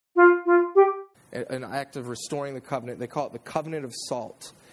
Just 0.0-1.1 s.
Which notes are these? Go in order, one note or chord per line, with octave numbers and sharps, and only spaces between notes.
F4
F4
G4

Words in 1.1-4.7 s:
an act of restoring the covenant. They call it the covenant of salt.